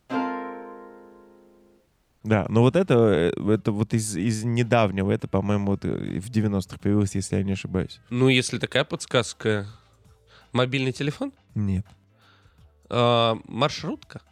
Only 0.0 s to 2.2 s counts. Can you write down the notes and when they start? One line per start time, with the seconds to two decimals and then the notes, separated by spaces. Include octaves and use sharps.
0.10 G#3 C4 D4 F4 A4 A#4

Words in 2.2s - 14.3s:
Да, но вот это, э, это вот из, из недавнего, это, по-моему, вот э, в 90-х появилось, если я не ошибаюсь. Ну, если такая подсказка. Мобильный телефон? Нет. А, маршрутка?